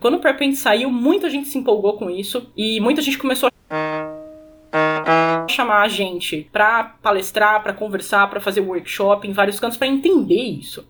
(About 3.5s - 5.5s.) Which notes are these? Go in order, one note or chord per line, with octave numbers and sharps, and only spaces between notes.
D#3
D#3
E3